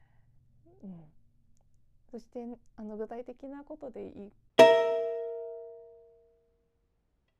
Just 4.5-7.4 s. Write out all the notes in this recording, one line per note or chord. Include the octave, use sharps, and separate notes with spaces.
A#4 E5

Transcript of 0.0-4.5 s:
うん、そしてあの具体的なことで言